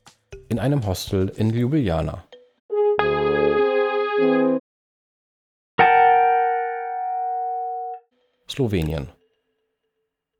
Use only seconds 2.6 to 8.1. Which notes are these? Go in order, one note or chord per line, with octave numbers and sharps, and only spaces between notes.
G#4
D2 G#4
C4
E3 C4
A#4 F#5 G5 A5